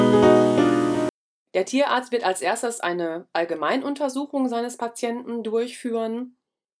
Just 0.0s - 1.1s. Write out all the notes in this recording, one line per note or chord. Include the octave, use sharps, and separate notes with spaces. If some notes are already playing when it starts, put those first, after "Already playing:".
Already playing: B2 G#3 B3 D#4
G#4
D#4 F#4
D4 F4
D#4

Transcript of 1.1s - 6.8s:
Der Tierarzt wird als erstes eine Allgemeinuntersuchung seines Patienten durchführen